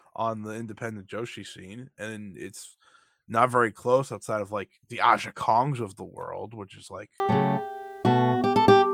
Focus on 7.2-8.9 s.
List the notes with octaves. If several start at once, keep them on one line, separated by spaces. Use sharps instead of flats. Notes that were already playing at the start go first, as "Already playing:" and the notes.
Already playing: G4
C#3 F#3 A3
B2 A3 F#4
G4
A4
G4